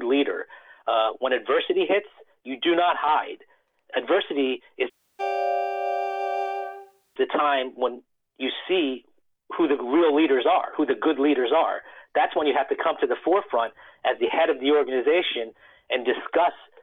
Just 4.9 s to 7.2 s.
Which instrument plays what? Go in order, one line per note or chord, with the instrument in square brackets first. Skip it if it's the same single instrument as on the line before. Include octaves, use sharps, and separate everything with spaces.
[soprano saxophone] G4 [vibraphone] C#5 D5 F5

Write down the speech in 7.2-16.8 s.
the time when you see who the real leaders are, who the good leaders are. That's when you have to come to the forefront as the head of the organization and discuss